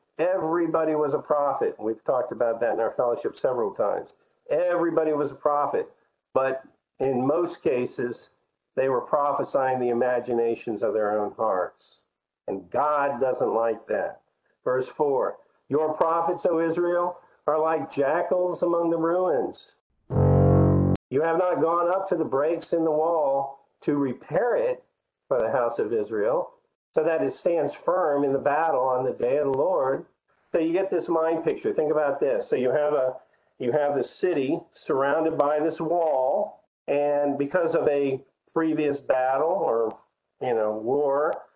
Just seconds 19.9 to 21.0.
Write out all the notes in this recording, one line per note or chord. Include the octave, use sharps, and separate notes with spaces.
F#1